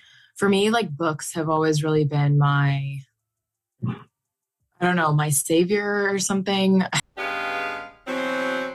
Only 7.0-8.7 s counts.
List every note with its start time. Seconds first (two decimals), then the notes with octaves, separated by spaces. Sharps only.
7.17 G2 C#3 G#3 B3 G4 F5
8.06 B2 E3 F#3 C4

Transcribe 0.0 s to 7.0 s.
for me, like books have always really been my, I don't know, my savior or something.